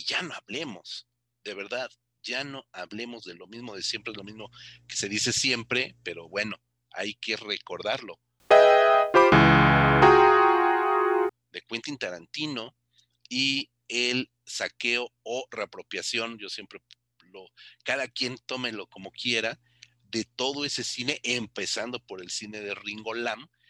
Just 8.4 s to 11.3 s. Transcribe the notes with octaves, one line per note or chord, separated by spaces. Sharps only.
G#4 B4 D#5 E5 G5
F4 G4 C5 B5 D6
C#2 E3 G#3
F4 F#4 G#4 G5 A#5 D#6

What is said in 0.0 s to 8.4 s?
ya no hablemos, de verdad, ya no hablemos de lo mismo de siempre, es lo mismo que se dice siempre, pero bueno, hay que recordarlo,